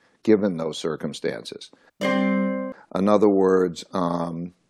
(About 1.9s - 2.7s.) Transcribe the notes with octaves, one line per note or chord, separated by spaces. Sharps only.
G3 C4 C5 D5